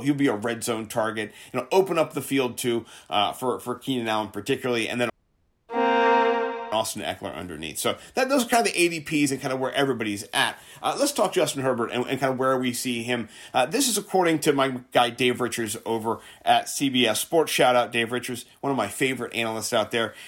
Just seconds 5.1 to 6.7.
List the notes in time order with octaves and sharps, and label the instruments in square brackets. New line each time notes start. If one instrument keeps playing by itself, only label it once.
[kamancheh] A#3 C4